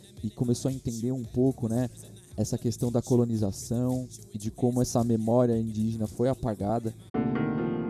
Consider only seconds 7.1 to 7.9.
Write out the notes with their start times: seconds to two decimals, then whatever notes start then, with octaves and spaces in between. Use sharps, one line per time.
7.14 C2 A#2 D3 A3
7.35 D#3
7.58 F3